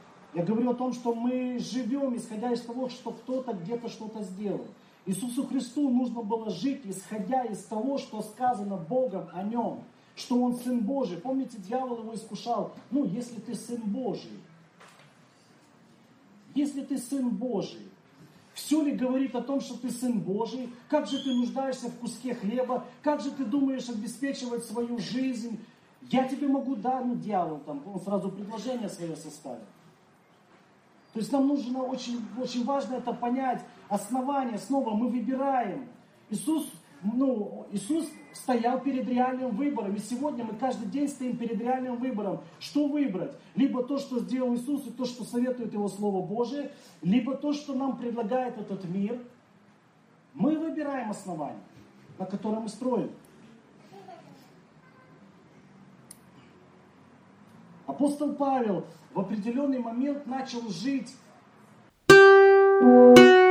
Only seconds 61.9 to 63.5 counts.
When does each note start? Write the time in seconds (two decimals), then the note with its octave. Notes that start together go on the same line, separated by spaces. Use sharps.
62.10 G4
62.82 B3
63.16 F#4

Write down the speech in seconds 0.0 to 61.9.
я говорю о том, что мы живем, исходя из того, что кто-то где-то что-то сделал. Иисусу Христу нужно было жить, исходя из того, что сказано Богом о нем, что он Сын Божий. Помните, дьявол его искушал, ну, если ты Сын Божий, если ты Сын Божий, все ли говорит о том, что ты Сын Божий? Как же ты нуждаешься в куске хлеба? Как же ты думаешь обеспечивать свою жизнь? Я тебе могу, да, ну, дьявол там, он сразу предложение свое составил. То есть нам нужно очень, очень важно это понять. Основание, снова мы выбираем. Иисус, ну, Иисус стоял перед реальным выбором. И сегодня мы каждый день стоим перед реальным выбором. Что выбрать? Либо то, что сделал Иисус, и то, что советует Его Слово Божие, либо то, что нам предлагает этот мир. Мы выбираем основание, на котором мы строим. Апостол Павел в определенный момент начал жить,